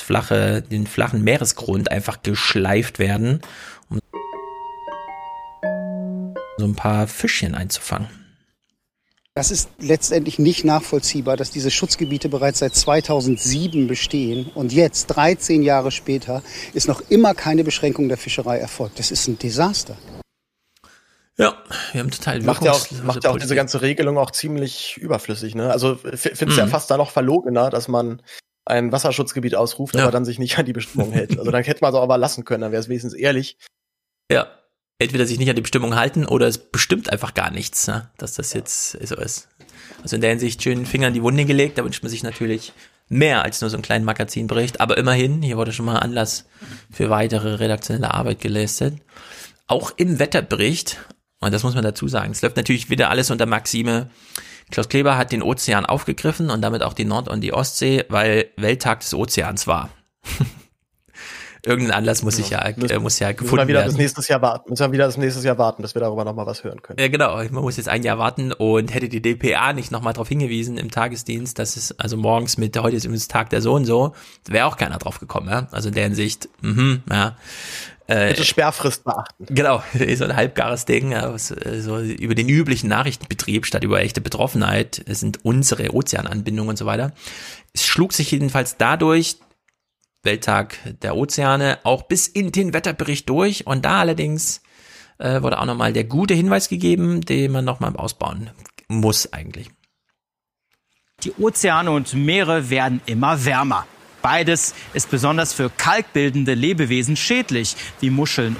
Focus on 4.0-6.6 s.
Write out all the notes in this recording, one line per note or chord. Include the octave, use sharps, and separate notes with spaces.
G4 G#4 A#5
G4 E5
D5 A#5 C#6
G5
F#3 D#5 A5
C5 C6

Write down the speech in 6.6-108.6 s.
so ein paar Fischchen einzufangen. Das ist letztendlich nicht nachvollziehbar, dass diese Schutzgebiete bereits seit 2007 bestehen und jetzt, 13 Jahre später, ist noch immer keine Beschränkung der Fischerei erfolgt. Das ist ein Desaster. Ja, wir haben total macht ja auch, macht ja auch diese ganze Regelung auch ziemlich überflüssig. Ne? Also findest mhm. ja fast da noch verlogener, dass man ein Wasserschutzgebiet ausruft, ja. aber dann sich nicht an die Bestimmung hält. Also dann hätte man es auch aber lassen können, dann wäre es wenigstens ehrlich. Ja, entweder sich nicht an die Bestimmung halten oder es bestimmt einfach gar nichts, ne? dass das jetzt so ist. Also in der Hinsicht schön Finger in die Wunde gelegt, da wünscht man sich natürlich mehr als nur so einen kleinen Magazinbericht, aber immerhin, hier wurde schon mal Anlass für weitere redaktionelle Arbeit geleistet. Auch im Wetterbericht, und das muss man dazu sagen, es läuft natürlich wieder alles unter Maxime, Klaus Kleber hat den Ozean aufgegriffen und damit auch die Nord- und die Ostsee, weil Welttag des Ozeans war. irgendein Anlass muss sich ja, äh, muss ja gefunden müssen wir wieder werden. Das nächstes Jahr warten. Müssen wir wieder das nächstes Jahr warten, dass wir darüber nochmal was hören können. Ja, genau. Man muss jetzt ein Jahr warten und hätte die DPA nicht nochmal darauf hingewiesen im Tagesdienst, dass es also morgens mit, heute ist übrigens Tag der so und so, wäre auch keiner drauf gekommen, ja. Also in der Hinsicht, mhm, ja. Äh, Bitte Sperrfrist beachten. Genau, so ein halbgares Ding, so über den üblichen Nachrichtenbetrieb statt über echte Betroffenheit es sind unsere Ozeananbindungen und so weiter. Es schlug sich jedenfalls dadurch, Welttag der Ozeane, auch bis in den Wetterbericht durch und da allerdings äh, wurde auch nochmal der gute Hinweis gegeben, den man nochmal ausbauen muss eigentlich. Die Ozeane und Meere werden immer wärmer. Beides ist besonders für kalkbildende Lebewesen schädlich, wie Muscheln